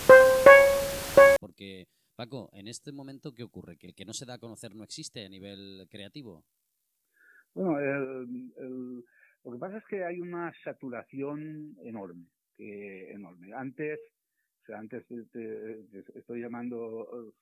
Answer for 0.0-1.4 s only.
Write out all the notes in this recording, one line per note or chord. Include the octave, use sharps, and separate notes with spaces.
C5
C#5
C#5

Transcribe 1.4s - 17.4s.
Porque, Paco, en este momento, ¿qué ocurre? ¿Que el que no se da a conocer no existe a nivel creativo? Bueno, el, lo que pasa es que hay una saturación enorme, que enorme. Antes, o sea, antes estoy llamando,